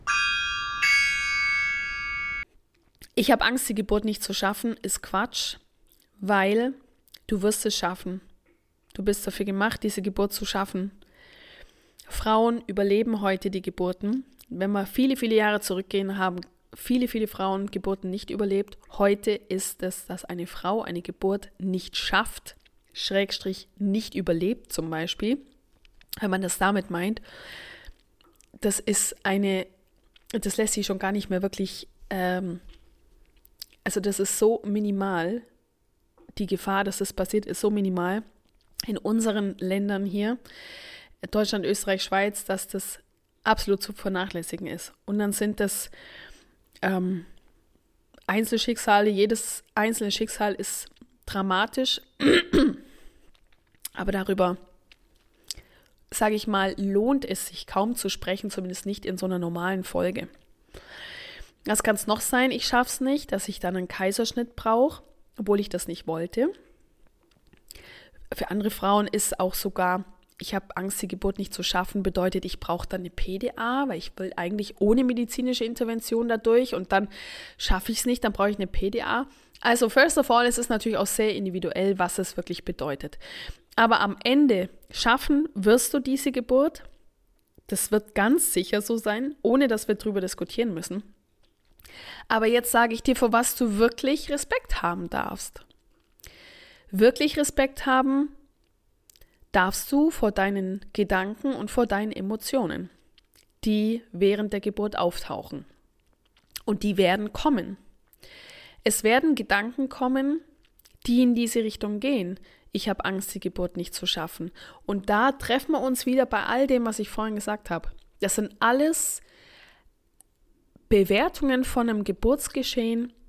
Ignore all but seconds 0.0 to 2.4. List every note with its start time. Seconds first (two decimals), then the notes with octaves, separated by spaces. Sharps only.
0.07 D6 F6 G6 G#6 D#7
0.82 G#6 B6 C#7 E7 F7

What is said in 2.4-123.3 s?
ich habe Angst, die Geburt nicht zu schaffen, ist Quatsch, weil du wirst es schaffen. Du bist dafür gemacht, diese Geburt zu schaffen. Frauen überleben heute die Geburten. Wenn wir viele, viele Jahre zurückgehen, haben viele, viele Frauen Geburten nicht überlebt. Heute ist es, dass eine Frau eine Geburt nicht schafft, Schrägstrich nicht überlebt zum Beispiel, wenn man das damit meint. Das ist eine, das lässt sich schon gar nicht mehr wirklich, ähm, also das ist so minimal, die Gefahr, dass das passiert, ist so minimal in unseren Ländern hier, Deutschland, Österreich, Schweiz, dass das absolut zu vernachlässigen ist. Und dann sind das ähm, Einzelschicksale, jedes einzelne Schicksal ist dramatisch, aber darüber, sage ich mal, lohnt es sich kaum zu sprechen, zumindest nicht in so einer normalen Folge. Was kann es noch sein? Ich schaffe es nicht, dass ich dann einen Kaiserschnitt brauche, obwohl ich das nicht wollte. Für andere Frauen ist auch sogar, ich habe Angst, die Geburt nicht zu schaffen, bedeutet, ich brauche dann eine PDA, weil ich will eigentlich ohne medizinische Intervention dadurch und dann schaffe ich es nicht, dann brauche ich eine PDA. Also first of all, es ist natürlich auch sehr individuell, was es wirklich bedeutet. Aber am Ende schaffen wirst du diese Geburt. Das wird ganz sicher so sein, ohne dass wir darüber diskutieren müssen. Aber jetzt sage ich dir, vor was du wirklich Respekt haben darfst. Wirklich Respekt haben darfst du vor deinen Gedanken und vor deinen Emotionen, die während der Geburt auftauchen. Und die werden kommen. Es werden Gedanken kommen, die in diese Richtung gehen. Ich habe Angst, die Geburt nicht zu schaffen. Und da treffen wir uns wieder bei all dem, was ich vorhin gesagt habe. Das sind alles Bewertungen von einem Geburtsgeschehen